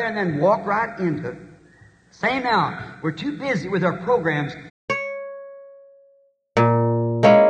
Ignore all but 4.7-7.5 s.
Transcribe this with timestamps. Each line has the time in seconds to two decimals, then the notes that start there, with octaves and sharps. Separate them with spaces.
4.90 C#5
6.57 A#2
7.23 G#3 A#3 C#4 E4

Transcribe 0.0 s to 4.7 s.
there and then walk right into it. Say now, we're too busy with our programs.